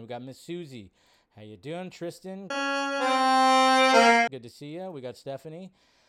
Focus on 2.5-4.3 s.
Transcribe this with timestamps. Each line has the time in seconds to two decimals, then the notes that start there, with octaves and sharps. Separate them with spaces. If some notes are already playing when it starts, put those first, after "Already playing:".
Already playing: C#4
3.01 C4
3.94 A#3